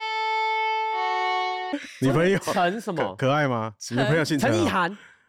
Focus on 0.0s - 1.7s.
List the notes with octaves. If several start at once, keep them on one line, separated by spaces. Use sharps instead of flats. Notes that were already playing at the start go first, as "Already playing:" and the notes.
Already playing: A4
F#4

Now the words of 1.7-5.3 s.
女朋友陈什么？可爱吗？女朋友姓陈，陈意涵。